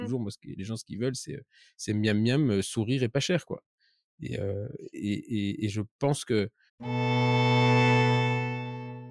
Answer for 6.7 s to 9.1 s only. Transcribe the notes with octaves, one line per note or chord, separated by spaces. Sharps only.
B2 A4